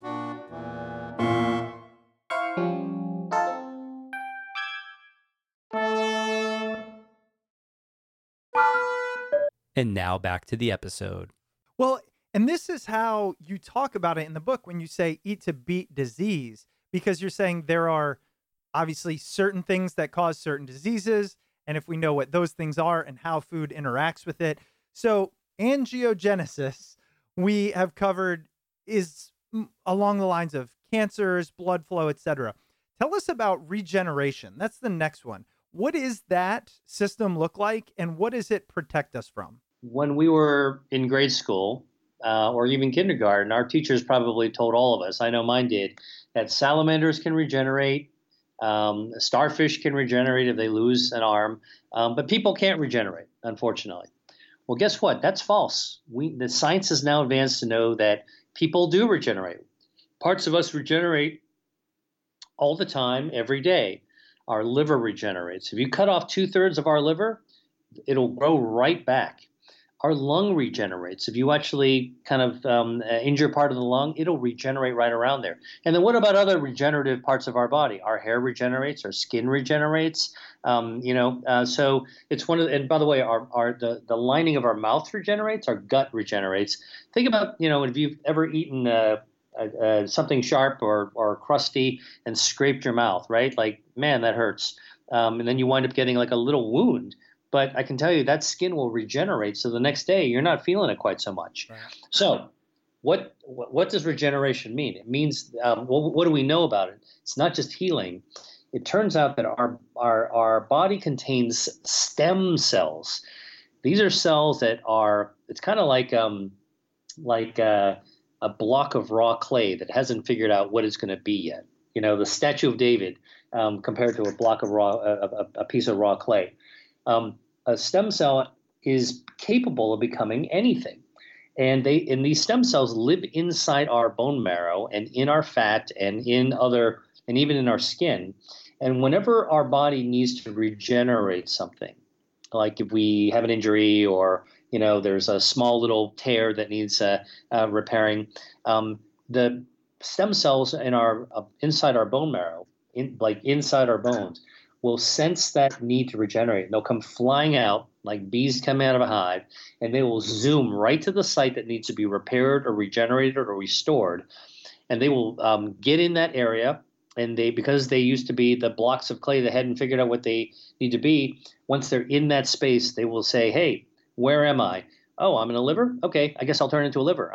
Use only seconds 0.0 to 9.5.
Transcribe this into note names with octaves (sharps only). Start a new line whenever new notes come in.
A#2 D4 F#4
E2 A#2 E3
E2 A#2 E5 C6 C#6
E4 C5 F5 C#6
F3 G3 C#4 G4
D#4 F4 A4
C4
G5
D6 E6 G6 G#6
A3 A4
B4 A5 D6 F6
F6
D5